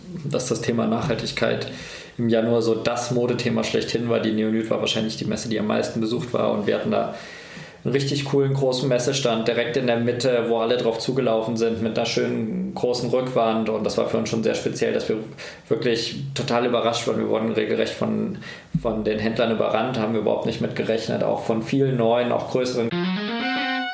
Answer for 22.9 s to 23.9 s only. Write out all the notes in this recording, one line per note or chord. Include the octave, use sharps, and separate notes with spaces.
F3
F#3
G#3
A#3
C4 F#5
C#4
C4